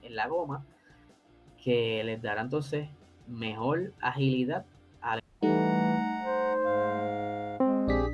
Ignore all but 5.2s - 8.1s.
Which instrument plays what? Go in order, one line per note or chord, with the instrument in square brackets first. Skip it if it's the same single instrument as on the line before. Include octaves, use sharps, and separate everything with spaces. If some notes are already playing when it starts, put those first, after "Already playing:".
[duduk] E3 [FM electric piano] G3 A3 D#4 [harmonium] F#5 A#5
[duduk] C5
[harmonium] G#2 F5
[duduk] G#3 [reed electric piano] C4
[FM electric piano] A#1 D4 B6 [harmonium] G4 G#4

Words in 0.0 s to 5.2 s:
en la goma, que les dará entonces mejor agilidad al